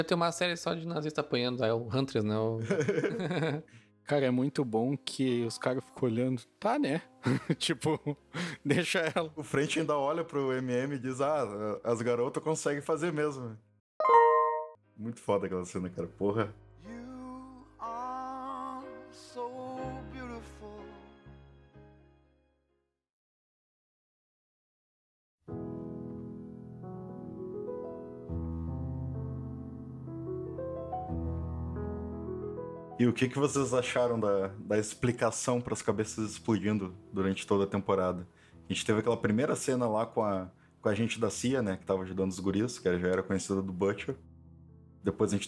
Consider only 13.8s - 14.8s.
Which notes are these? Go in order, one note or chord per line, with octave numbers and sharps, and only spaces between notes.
A#4 D#5 A#5 C6